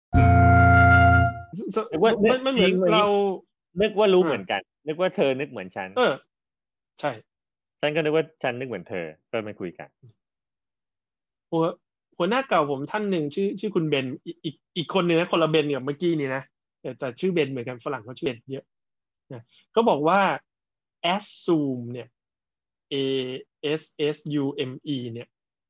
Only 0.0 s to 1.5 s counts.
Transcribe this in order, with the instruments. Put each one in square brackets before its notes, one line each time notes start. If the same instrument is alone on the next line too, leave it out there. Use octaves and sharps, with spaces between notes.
[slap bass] F2 A#2 [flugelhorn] F5